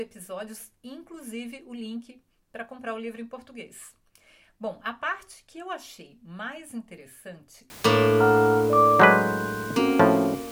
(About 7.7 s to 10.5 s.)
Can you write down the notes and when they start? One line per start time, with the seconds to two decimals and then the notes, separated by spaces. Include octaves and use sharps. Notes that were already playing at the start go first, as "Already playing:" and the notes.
7.84 A2 A#3 D4
8.20 F#5 A#5 F6
8.70 D5 D6
9.00 F#3 G#3 B4 C6 F#6 G6
9.76 A#3 C4 C#4 F#4
9.99 A2 F3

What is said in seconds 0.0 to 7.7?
episódios, inclusive o link para comprar o livro em português. Bom, a parte que eu achei mais interessante